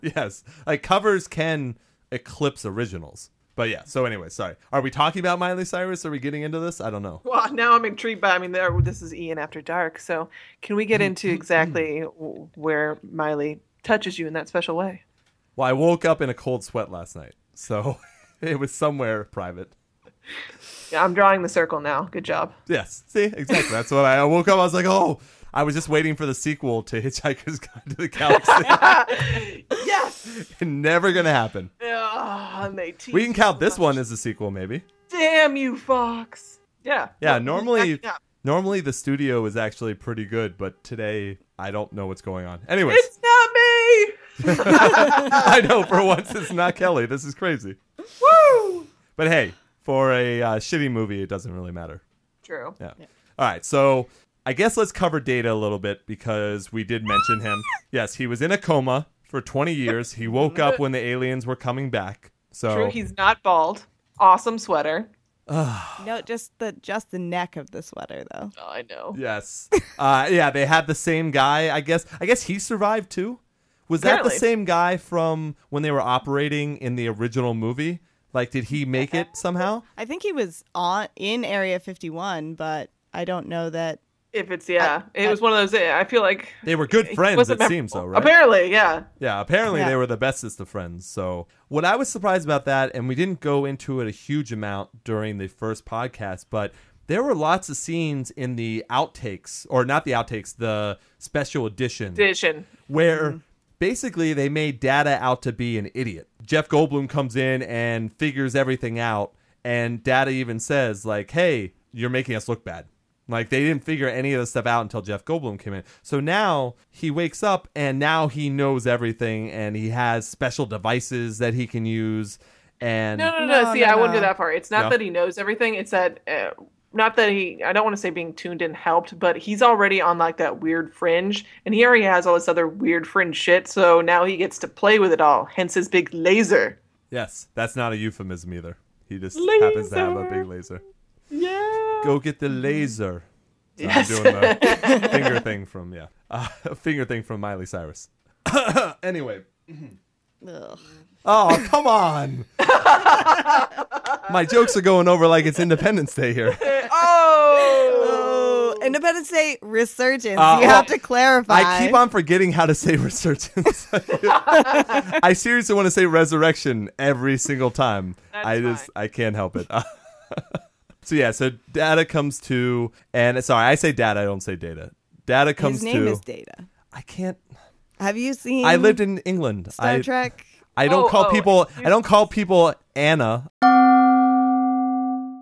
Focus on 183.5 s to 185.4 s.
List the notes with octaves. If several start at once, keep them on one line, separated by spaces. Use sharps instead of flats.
C4 F#5 D6